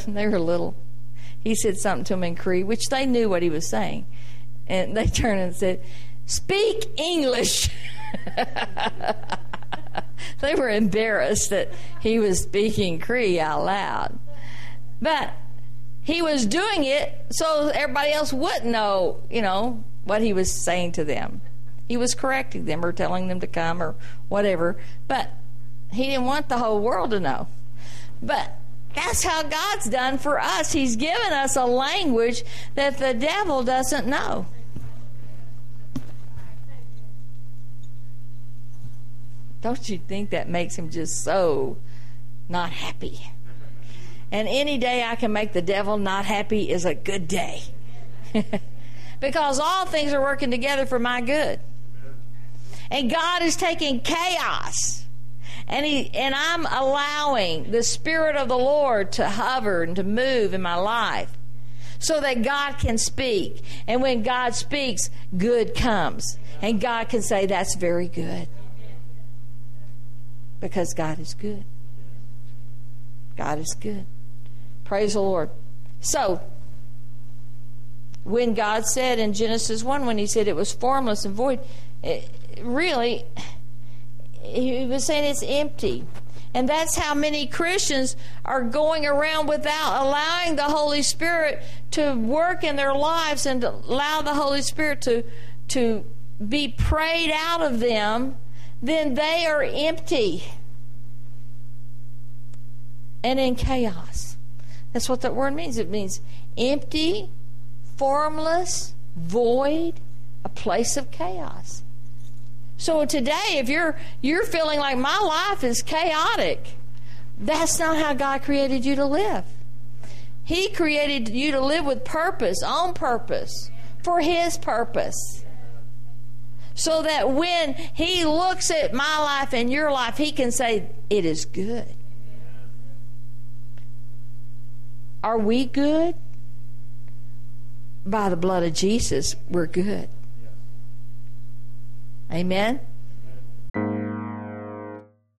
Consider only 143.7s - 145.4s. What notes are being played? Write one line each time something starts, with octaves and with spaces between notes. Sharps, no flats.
G#2 A#3 B6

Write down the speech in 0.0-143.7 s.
they were little. He said something to them in Cree, which they knew what he was saying. And they turned and said, Speak English. they were embarrassed that he was speaking Cree out loud. But he was doing it so everybody else wouldn't know, you know, what he was saying to them. He was correcting them or telling them to come or whatever, but he didn't want the whole world to know. But that's how God's done for us. He's given us a language that the devil doesn't know. Don't you think that makes him just so not happy? And any day I can make the devil not happy is a good day. because all things are working together for my good. And God is taking chaos and he and I'm allowing the spirit of the Lord to hover and to move in my life so that God can speak. And when God speaks, good comes. And God can say, That's very good. Because God is good. God is good. Praise the Lord. So, when God said in Genesis 1, when He said it was formless and void, it, really, He was saying it's empty. And that's how many Christians are going around without allowing the Holy Spirit to work in their lives and allow the Holy Spirit to, to be prayed out of them, then they are empty and in chaos. That's what that word means. It means empty, formless, void, a place of chaos. So today, if you're you're feeling like my life is chaotic, that's not how God created you to live. He created you to live with purpose, on purpose, for His purpose. So that when He looks at my life and your life, He can say, It is good. Are we good? By the blood of Jesus, we're good. Amen?